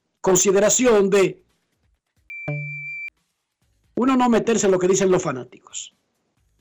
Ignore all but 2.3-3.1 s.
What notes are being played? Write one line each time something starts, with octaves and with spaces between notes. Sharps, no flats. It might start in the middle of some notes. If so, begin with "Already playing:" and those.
Already playing: D7
D3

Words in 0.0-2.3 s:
consideración de